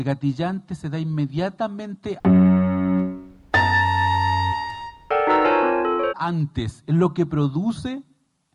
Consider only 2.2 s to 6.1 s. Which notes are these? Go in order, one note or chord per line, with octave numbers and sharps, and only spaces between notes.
F#2
F#2 A5 A#5 A6
A4 A#4 D5 F#5 G5
D#4 F#4 B4 A#5 E6
F4 A#4 C5 C#5 G#5 A5
C4 F4
A4
C5 C#5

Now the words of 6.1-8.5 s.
antes, es lo que produce